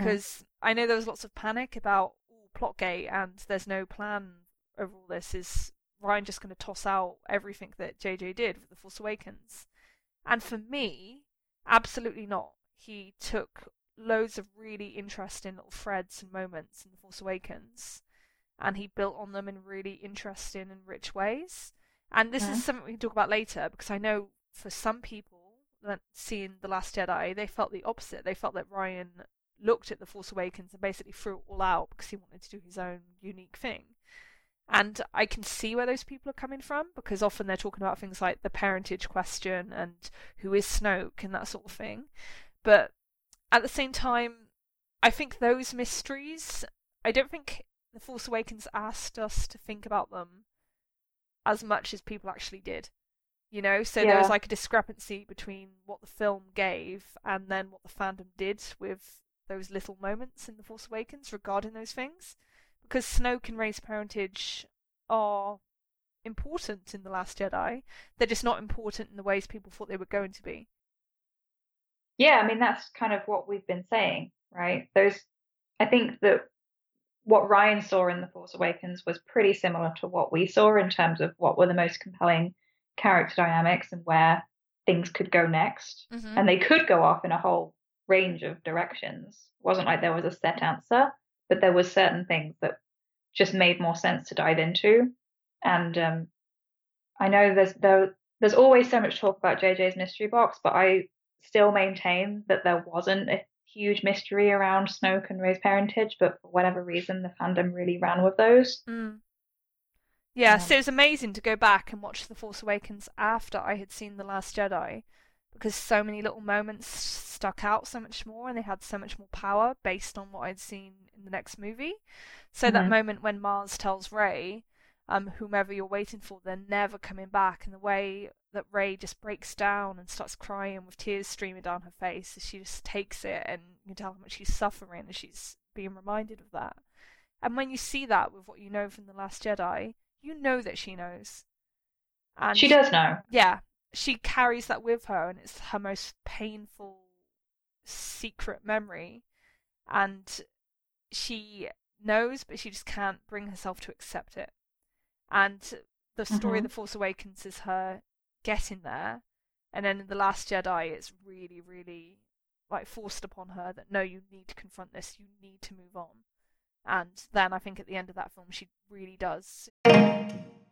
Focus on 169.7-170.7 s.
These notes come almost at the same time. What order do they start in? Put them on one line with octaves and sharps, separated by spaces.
A#3 D#4 G#3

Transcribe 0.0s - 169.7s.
Because I know there was lots of panic about Plotgate and there's no plan over all this. Is Rian just going to toss out everything that JJ did with The Force Awakens? And for me, absolutely not. He took loads of really interesting little threads and moments in The Force Awakens and he built on them in really interesting and rich ways. And this is something we can talk about later because I know for some people that seeing The Last Jedi, they felt the opposite. They felt that Rian looked at The Force Awakens and basically threw it all out because he wanted to do his own unique thing. And I can see where those people are coming from because often they're talking about things like the parentage question and who is Snoke and that sort of thing. But at the same time, I think those mysteries, I don't think The Force Awakens asked us to think about them as much as people actually did. You know, so there was like a discrepancy between what the film gave and then what the fandom did with those little moments in The Force Awakens regarding those things. Because Snoke and Rey's parentage are important in The Last Jedi, they're just not important in the ways people thought they were going to be. Yeah, I mean that's kind of what we've been saying, right? Those I think that what Rian saw in The Force Awakens was pretty similar to what we saw in terms of what were the most compelling character dynamics and where things could go next. Mm-hmm. And they could go off in a whole range of directions. It wasn't like there was a set answer, but there was certain things that just made more sense to dive into. And um, I know there's there, there's always so much talk about JJ's mystery box, but I still maintain that there wasn't a huge mystery around Snoke and Rey's parentage, but for whatever reason, the fandom really ran with those. Mm. Yeah, Um, so it was amazing to go back and watch The Force Awakens after I had seen The Last Jedi because so many little moments stuck out so much more and they had so much more power based on what I'd seen in the next movie. So that Mhm. moment when Maz tells Rey, um, whomever you're waiting for, they're never coming back, and the way that Rey just breaks down and starts crying with tears streaming down her face as she just takes it and you can tell how much she's suffering and she's being reminded of that. And when you see that with what you know from The Last Jedi, you know that she knows. And She does know. yeah, she carries that with her, and it's her most painful secret memory. And she knows, but she just can't bring herself to accept it. And the story of Mhm. The Force Awakens is her getting there, and then in The Last Jedi, it's really, really like forced upon her that no, you need to confront this, you need to move on. And then I think at the end of that film, she really does.